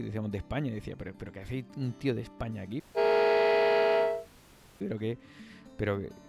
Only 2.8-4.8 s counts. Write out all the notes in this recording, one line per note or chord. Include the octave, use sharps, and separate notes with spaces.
G#4 A#4 E5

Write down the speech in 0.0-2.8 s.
Decíamos de España. Y decía, ¿pero, pero qué hacéis un tío de España aquí?